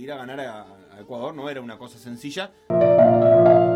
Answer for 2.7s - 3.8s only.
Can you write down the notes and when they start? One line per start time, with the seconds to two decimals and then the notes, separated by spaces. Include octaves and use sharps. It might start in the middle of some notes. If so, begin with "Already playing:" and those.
Already playing: A#2 F3 A#4 E5
2.81 D5
2.98 A#2 F5
3.14 D5
3.22 E5
3.33 F3
3.46 F5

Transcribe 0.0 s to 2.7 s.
Ir a ganar a, a Ecuador no era una cosa sencilla